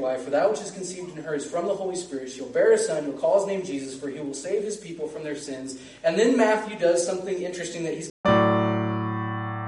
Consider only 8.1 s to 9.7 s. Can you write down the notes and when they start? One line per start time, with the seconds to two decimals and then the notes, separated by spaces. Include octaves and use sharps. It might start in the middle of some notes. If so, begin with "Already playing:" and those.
8.25 A2 F#3 D5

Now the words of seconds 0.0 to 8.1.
wife, for that which is conceived in her is from the Holy Spirit. She'll bear a son, you'll call his name Jesus, for he will save his people from their sins. And then Matthew does something interesting that he's